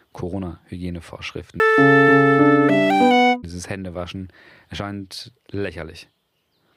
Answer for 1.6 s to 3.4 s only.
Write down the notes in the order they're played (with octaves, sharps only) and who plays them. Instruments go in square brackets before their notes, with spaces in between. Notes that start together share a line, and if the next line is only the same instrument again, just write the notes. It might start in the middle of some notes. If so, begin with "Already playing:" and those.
Already playing: [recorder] A4
[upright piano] C#3
C#3
D4
[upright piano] G3 [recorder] E5
[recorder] G5
[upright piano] B3
[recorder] F#5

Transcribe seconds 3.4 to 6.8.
Dieses Händewaschen erscheint lächerlich.